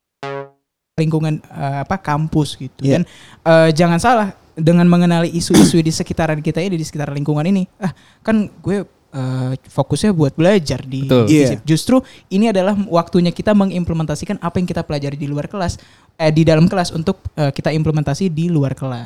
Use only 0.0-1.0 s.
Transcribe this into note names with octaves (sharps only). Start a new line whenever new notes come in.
C#3